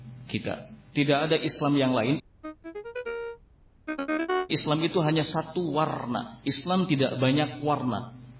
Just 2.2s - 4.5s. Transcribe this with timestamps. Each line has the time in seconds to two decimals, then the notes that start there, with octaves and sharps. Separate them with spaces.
2.44 D#4
2.65 E4
2.75 G#4
2.85 A#4
2.95 B4
3.06 A#4
3.88 D#4
3.98 C#4
4.09 D#4
4.19 E4
4.29 F#4